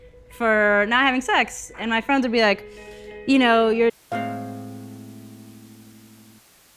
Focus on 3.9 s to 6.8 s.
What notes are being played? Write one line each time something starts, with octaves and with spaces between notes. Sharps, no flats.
A2 G#3 C4 F5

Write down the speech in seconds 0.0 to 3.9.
for not having sex, and my friends would be like, you know, you're